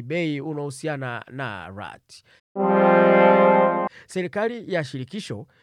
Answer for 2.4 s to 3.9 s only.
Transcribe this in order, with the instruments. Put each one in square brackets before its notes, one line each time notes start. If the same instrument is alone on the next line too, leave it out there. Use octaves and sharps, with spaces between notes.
[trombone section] F3 G3 G#3 C4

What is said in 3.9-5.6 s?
Serikali ya shirikisho